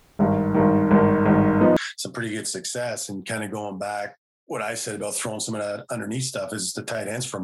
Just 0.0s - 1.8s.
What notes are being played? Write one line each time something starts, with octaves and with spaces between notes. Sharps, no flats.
G#1 G2 D#3
G#1 G2 D#3
G#1 G2 D#3
G#1 G2 D#3
F3 B3 D#4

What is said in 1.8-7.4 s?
some pretty good success and kind of going back. What I said about throwing some of that underneath stuff is the tight ends from